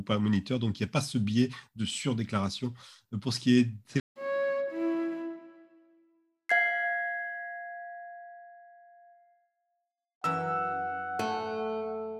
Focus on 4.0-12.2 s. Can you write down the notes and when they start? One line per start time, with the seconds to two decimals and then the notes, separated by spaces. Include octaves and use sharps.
4.18 C#5
4.71 E4
6.49 F5 G#6 C7
10.24 F#2 E3 A#4 F#5 E6
11.19 A3 G#5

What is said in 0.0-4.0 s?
ou pas moniteurs. Donc, il n'y a pas ce biais de surdéclaration pour ce qui est des